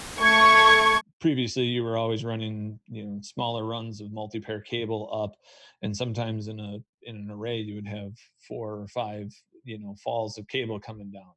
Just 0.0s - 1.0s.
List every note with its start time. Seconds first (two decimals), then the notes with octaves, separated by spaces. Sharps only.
0.21 A3 C#6 G#6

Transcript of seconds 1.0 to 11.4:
previously you were always running you know smaller runs of multi-pair cable up, and sometimes in a in an array you would have four or five you know falls of cable coming down.